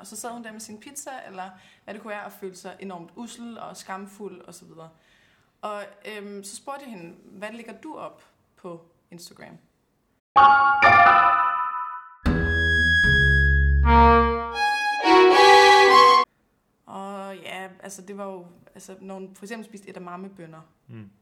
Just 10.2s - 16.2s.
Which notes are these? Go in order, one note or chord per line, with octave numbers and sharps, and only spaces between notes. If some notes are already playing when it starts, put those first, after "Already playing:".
G#5 C#6 F6
F5 G5 D6 A6 D7
B5 D#6 E6 F#6
E2 G#6
C#2
A#3
G#5
E4 F#4 A#4
G4 B4 G#5 C#6 B6
B3 C6 C#6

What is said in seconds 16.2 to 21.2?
Og ja, altså det var jo, altså når hun for eksempel spiste edamamebønner, Mm.